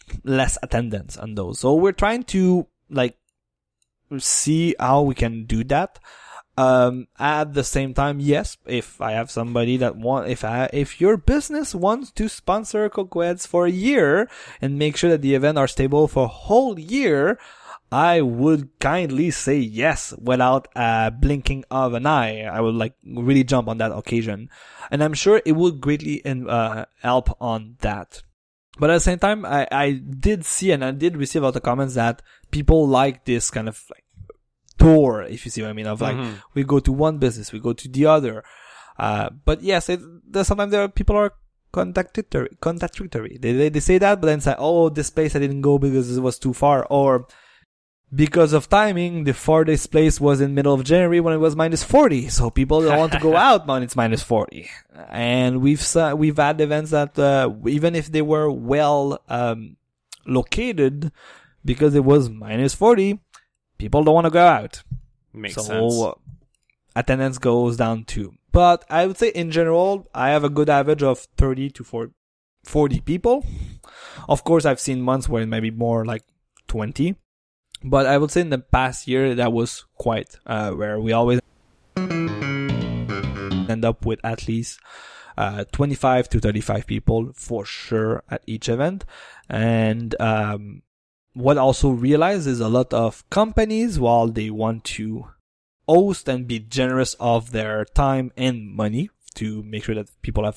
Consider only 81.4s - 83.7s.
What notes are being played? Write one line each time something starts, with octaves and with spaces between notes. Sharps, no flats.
F#3
E3
G#2
C#3
A#1
A#1
G2
C2
G2
F#2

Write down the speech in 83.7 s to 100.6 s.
end up with at least, uh, 25 to 35 people for sure at each event. And, um, what I also realize is a lot of companies, while they want to host and be generous of their time and money to make sure that people have